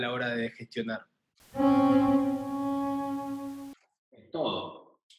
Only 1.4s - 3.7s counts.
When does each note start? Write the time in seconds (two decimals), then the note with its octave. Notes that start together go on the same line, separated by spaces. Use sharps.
1.57 C4 C#4
2.35 C#4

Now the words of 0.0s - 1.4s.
la hora de gestionar?